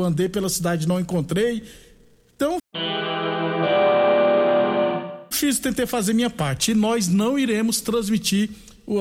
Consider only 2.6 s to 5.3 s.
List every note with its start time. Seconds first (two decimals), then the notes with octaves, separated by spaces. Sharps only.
2.75 E3 G#3 G4
3.63 F3 B3 D5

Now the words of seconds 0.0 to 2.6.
andei pela cidade não encontrei. Então